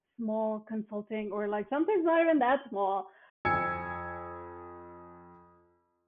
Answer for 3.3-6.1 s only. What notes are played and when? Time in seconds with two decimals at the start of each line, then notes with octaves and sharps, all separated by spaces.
3.45 F2 G#5 E6 G#6 C#7